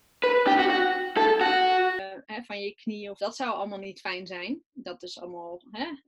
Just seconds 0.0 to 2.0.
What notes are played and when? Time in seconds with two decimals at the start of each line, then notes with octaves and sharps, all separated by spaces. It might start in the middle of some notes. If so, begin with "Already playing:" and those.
0.24 B4
0.47 G4
0.59 F#4
0.70 F#4
1.17 A4
1.41 F#4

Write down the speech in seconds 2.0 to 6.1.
hè, van je knie. Of dat zou allemaal niet fijn zijn. Dat is allemaal hè,